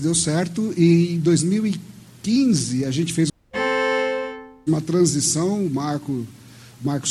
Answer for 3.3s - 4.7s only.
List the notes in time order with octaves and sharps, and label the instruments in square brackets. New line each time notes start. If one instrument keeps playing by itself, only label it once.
[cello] C4 A4 [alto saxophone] C5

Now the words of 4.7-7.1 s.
uma transição, o Marco, o Marcos